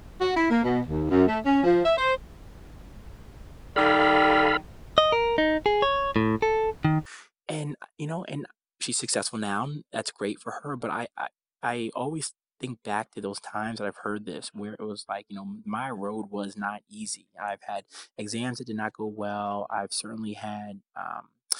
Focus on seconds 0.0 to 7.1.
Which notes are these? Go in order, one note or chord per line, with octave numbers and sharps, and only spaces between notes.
F#4
E4
A#3
B2
D#2
F#2
A3
C#4
F3
E5
C5
D#3 G3 A4 F5 B5
D#5
A#4
D#4
G#4
C#5
A2
A4
D#3